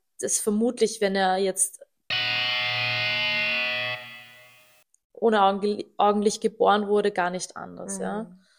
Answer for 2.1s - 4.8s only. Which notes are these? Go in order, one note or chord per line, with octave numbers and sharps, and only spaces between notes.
D#5 F#5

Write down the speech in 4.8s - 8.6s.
ohne Augen, Augenlicht geboren wurde, gar nicht anders, ja. Mhm.